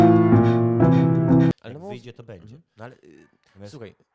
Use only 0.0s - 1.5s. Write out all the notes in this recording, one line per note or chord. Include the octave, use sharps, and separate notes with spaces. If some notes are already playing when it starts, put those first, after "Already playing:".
Already playing: A2 E3 F4
A#2
C3 E3 E4
C3 E3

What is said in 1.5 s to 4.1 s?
Ale Jak no, wyjdzie, to będzie. Mhm. No ale y, Natomiast słuchaj,